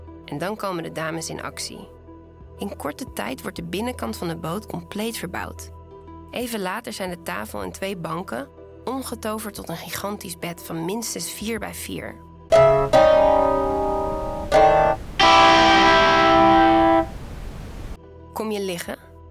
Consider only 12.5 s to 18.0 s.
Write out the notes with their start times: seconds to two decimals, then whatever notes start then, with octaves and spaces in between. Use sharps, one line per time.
12.52 C#3 G#3 E5
12.93 G3 C#4 D#4
14.52 A2 D#3 D4
15.21 E4 G4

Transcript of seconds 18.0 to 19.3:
Kom je liggen?